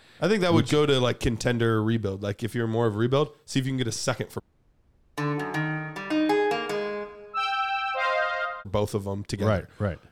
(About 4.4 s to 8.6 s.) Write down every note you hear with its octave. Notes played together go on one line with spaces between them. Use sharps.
D3
F#2
D#3
G3
D#4
G#4
A#3
G#3
G5 E6
C5 D#5 F5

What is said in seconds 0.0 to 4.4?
I think that would go to like contender rebuild. Like if you're more of a rebuild, see if you can get a second for